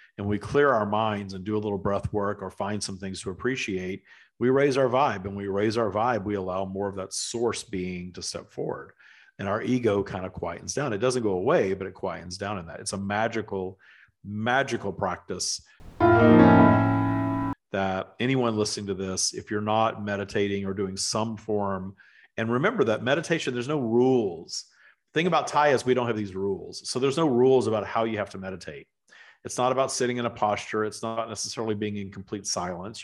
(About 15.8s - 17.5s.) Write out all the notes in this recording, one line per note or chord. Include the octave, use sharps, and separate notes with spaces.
A2 F4
A#3 D#4
F3
C#4
A2
A2